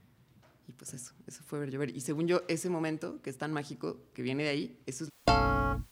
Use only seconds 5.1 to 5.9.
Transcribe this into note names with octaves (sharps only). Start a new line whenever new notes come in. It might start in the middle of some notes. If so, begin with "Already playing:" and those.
F#1 B1 C#4 A4 F5